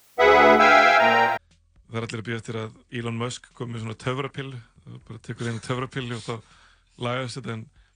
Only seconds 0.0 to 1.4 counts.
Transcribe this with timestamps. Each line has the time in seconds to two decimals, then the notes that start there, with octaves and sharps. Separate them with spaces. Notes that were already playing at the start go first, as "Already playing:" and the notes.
0.19 D2 G#4 B4 E5 F#5
0.59 E5 F5 G5 G#5 E6
0.99 A#2 G5 A#5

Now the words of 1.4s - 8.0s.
það er allir að býja eftir að Elon Musk kom með svona töfrapillu bara tekur einu töfrapillu og þá lagast þetta en,